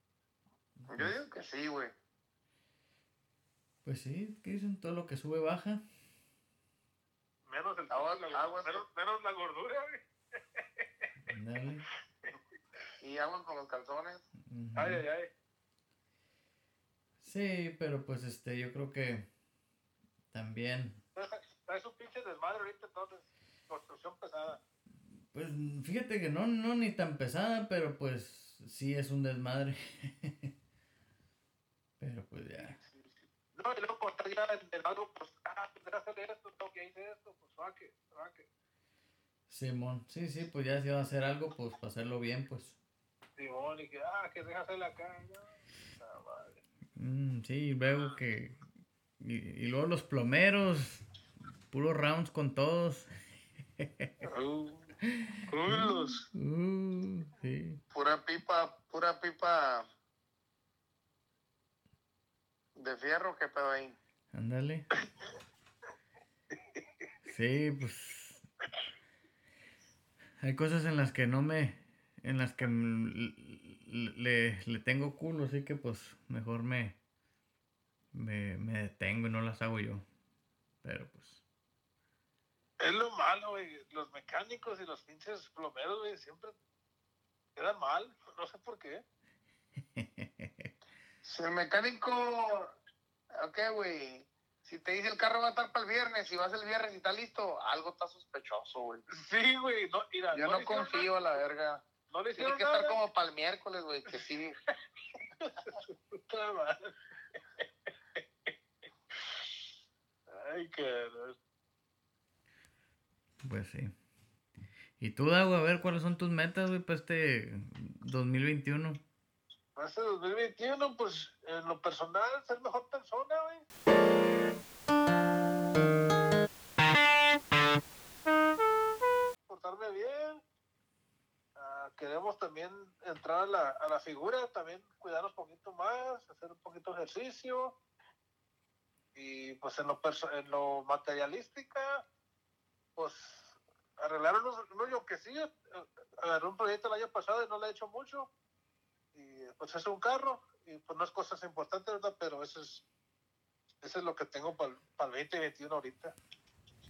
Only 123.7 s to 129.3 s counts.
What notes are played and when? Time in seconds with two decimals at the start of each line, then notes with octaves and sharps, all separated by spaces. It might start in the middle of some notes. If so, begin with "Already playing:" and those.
123.87 F3 G#3 A#3 A4 C#5 D5
124.88 D4
125.07 F3
125.75 D#3
126.10 G#4
126.32 G#3
126.79 D#3
126.95 D4
127.53 D3
128.26 D#4
128.59 A4
129.01 B4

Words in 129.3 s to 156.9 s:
Portarme bien. Ah, queremos también entrar a la, a la figura, también cuidarnos un poquito más, hacer un poquito de ejercicio. Y pues en lo, en lo materialística, pues arreglar unos, unos yoquecillos. Eh, Agarré un proyecto el año pasado y no le he hecho mucho. Y pues es un carro. Y pues no es cosas importantes, ¿verdad? Pero eso es, eso es lo que tengo para el 2021 ahorita.